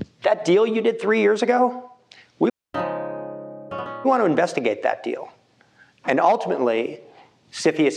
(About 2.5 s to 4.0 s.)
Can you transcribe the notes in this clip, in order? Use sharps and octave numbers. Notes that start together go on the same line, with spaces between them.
C#3 F3 G#3 D#4
A#2 G#3 C#4
B3
C#4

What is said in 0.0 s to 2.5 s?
that deal you did three years ago, we